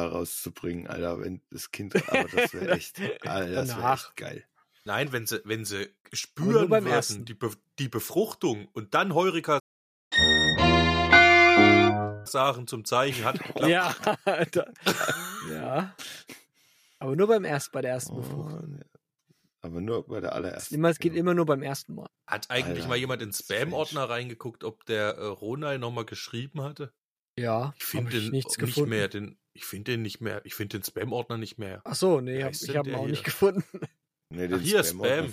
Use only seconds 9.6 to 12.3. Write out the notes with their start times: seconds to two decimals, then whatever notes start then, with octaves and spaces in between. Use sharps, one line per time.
10.13 D#2 A#6
10.56 E2 F4
11.13 F4 D6 F#6
11.57 G#2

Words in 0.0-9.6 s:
rauszubringen, Alter, wenn das Kind, aber das wäre echt, Alter, das wäre echt geil. Nein, wenn sie, wenn sie spüren beim würden, die, Be die Befruchtung und dann Heureka